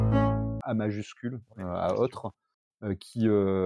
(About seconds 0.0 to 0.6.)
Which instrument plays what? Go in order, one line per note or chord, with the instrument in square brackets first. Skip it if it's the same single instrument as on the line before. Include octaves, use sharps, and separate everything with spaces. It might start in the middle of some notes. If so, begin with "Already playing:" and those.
Already playing: [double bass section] A1 A2
C#4